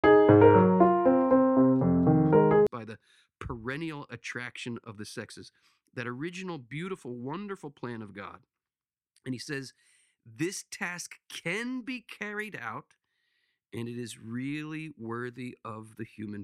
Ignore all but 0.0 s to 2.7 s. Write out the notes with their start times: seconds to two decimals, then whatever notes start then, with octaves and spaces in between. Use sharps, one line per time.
0.04 D#4 G#4
0.29 G#2
0.41 A#4
0.54 F#3
0.80 F4
1.05 C4
1.31 C4
1.56 C3
1.81 F2
2.07 D#3
2.33 G#3 A#4
2.51 G#4